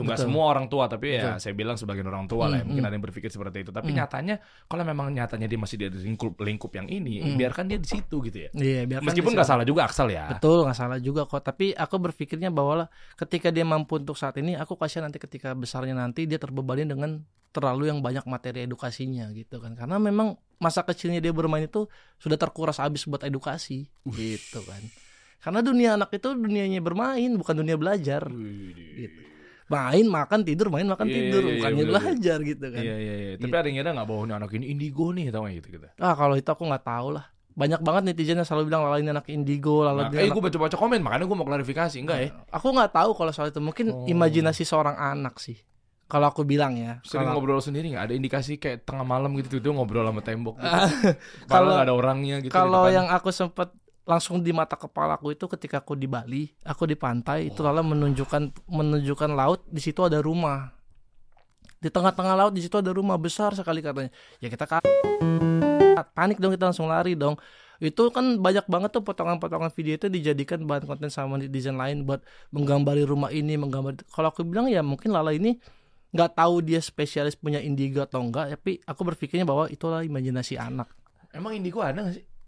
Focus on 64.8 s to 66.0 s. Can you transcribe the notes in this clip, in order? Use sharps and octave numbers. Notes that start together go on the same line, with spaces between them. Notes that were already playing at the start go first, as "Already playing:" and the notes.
C#5
G#4
E3
E3
D4
G4